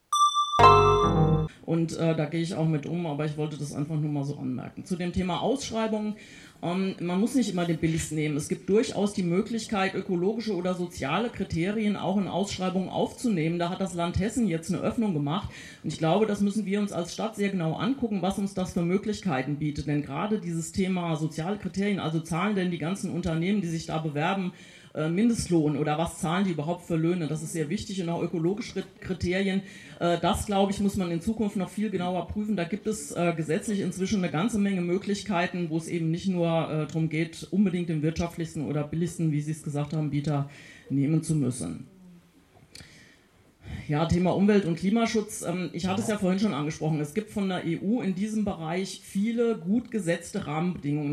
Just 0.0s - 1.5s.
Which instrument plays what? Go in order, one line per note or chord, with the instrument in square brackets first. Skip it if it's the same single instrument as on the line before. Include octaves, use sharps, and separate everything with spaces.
[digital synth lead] D6
[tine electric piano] G1 F#4 E6 [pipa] A#3 C6 [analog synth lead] G#4
[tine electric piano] G1 G2 E3
[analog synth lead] D#3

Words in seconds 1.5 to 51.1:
und äh, da gehe ich auch mit um, aber ich wollte das einfach nur mal so anmerken. Zu dem Thema Ausschreibungen man muss nicht immer den billigsten nehmen. Es gibt durchaus die Möglichkeit, ökologische oder soziale Kriterien auch in Ausschreibungen aufzunehmen. Da hat das Land Hessen jetzt eine Öffnung gemacht. Und ich glaube, das müssen wir uns als Stadt sehr genau angucken, was uns das für Möglichkeiten bietet. Denn gerade dieses Thema soziale Kriterien, also zahlen denn die ganzen Unternehmen, die sich da bewerben, Mindestlohn oder was zahlen die überhaupt für Löhne. Das ist sehr wichtig und auch ökologische Kriterien. Äh, das, glaube ich, muss man in Zukunft noch viel genauer prüfen. Da gibt es äh, gesetzlich inzwischen eine ganze Menge Möglichkeiten, wo es eben nicht nur darum geht, unbedingt den wirtschaftlichsten oder billigsten, wie Sie es gesagt haben, Bieter nehmen zu müssen. Ja, Thema Umwelt- und Klimaschutz. Ähm, ich hatte es ja vorhin schon angesprochen. Es gibt von der EU in diesem Bereich viele gut gesetzte Rahmenbedingungen.